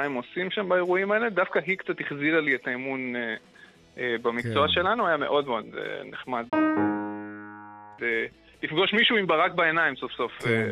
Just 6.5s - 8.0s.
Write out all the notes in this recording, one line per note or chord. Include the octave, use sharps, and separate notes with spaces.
D#4
G#2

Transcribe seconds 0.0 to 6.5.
הם עושים שם באירועים האלה, דווקא היא קצת החזירה לי את האמון אה, במקצוע כן. שלנו, היה מאוד מאוד אה, נחמד.